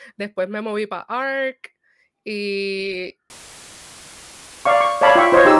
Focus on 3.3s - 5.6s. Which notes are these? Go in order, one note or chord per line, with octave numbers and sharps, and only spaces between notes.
D5 F5 C#6
C#6
C#5 D5 F5 A5 B5
F4 E5 G5 C#6
F4 C5 C#5 D#5
D#4 G4 G#4 E6